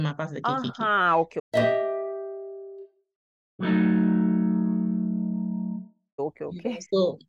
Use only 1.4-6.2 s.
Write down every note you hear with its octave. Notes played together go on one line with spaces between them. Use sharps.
G4 D#5 E5
F#3 A3 D#4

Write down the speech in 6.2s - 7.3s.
okay, okay. so